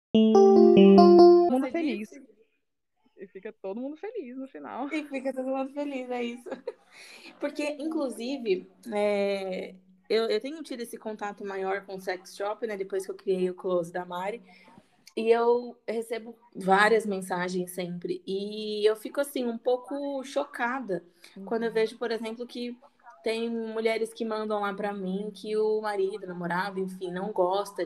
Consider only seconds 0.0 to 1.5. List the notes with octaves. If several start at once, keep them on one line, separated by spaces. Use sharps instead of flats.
A3
G4
F4
G3
F4
F4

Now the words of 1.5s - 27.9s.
mundo feliz. Disse? E fica todo mundo feliz no final. E fica todo mundo feliz, é isso. Porque, inclusive, é, eu, eu tenho tido esse contato maior com o sex shop, né? Depois que eu criei o Close da Mari. E eu recebo várias mensagens sempre. E eu fico, assim, um pouco chocada uhum. quando eu vejo, por exemplo, que tem mulheres que mandam lá para mim que o marido, namorado, enfim, não gosta